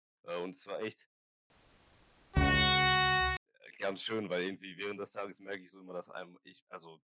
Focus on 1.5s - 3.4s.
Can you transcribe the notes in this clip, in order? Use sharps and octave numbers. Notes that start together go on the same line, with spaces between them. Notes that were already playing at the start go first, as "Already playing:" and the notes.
C#2 F#4